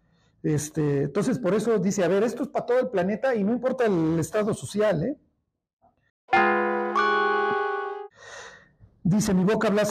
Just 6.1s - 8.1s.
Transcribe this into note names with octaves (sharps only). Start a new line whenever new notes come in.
G#3 F4 B4 F#5 G5 A#5 B5
G4 G#4 C#6 D6 F#6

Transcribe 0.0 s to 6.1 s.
Este, entonces, por eso dice, a ver, esto es para todo el planeta y no importa el estado social, ¿eh?